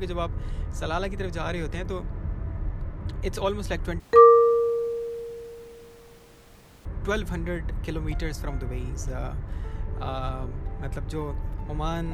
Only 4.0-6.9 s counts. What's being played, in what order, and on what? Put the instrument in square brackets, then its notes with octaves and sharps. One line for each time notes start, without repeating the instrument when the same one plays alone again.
[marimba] A#4 D6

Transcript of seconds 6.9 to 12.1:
twelve hundred kilometres from Dubai मतलब जो ओमान